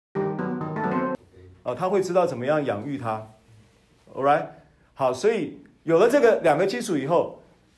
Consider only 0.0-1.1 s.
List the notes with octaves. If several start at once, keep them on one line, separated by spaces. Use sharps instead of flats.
D#3 G3 G4
F#3 B3
D#3
A3 A4
F#3 B3
C4 C5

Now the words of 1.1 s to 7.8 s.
啊，他会知道怎么样养育他，all right，好，所以有了这个两个基础以后，